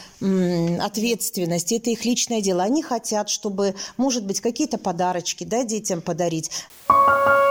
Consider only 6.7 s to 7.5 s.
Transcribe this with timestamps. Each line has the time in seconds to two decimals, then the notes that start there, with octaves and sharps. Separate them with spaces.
6.89 C#5 C#6
7.08 F6
7.26 F6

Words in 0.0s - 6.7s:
ответственность, это их личное дело. Они хотят, чтобы, может быть, какие-то подарочки да, детям подарить,